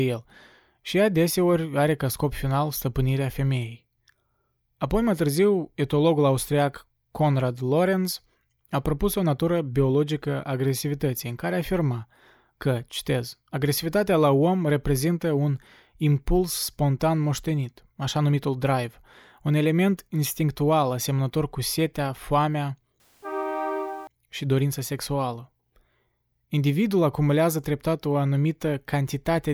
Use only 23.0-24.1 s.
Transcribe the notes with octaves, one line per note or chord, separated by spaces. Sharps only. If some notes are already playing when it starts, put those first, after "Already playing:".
D#4 G4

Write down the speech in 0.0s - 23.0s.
el, și adeseori are ca scop final stăpânirea femeii. Apoi mai târziu, etologul austriac Konrad Lorenz a propus o natură biologică agresivității, în care afirma că, citez, agresivitatea la om reprezintă un impuls spontan moștenit, așa numitul drive, un element instinctual asemănător cu setea, foamea